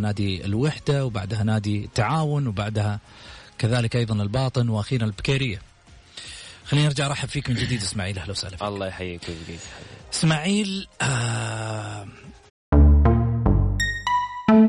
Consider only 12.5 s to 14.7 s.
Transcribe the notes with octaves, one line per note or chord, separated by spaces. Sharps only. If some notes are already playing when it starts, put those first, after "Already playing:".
D2
A#2
G1
A#6
B5
A3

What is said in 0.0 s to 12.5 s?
نادي الوحدة وبعدها نادي التعاون وبعدها كذلك أيضا الباطن وأخيرا البكيرية. خليني أرجع أرحب فيك من جديد إسماعيل. أهلا وسهلا فيك. الله يحييك ويبقيك إسماعيل آه